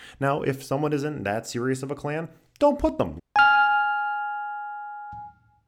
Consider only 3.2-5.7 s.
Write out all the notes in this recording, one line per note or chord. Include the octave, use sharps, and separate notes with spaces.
G#5 F6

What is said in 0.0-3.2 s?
Now, if someone isn't that serious of a clan, don't put them.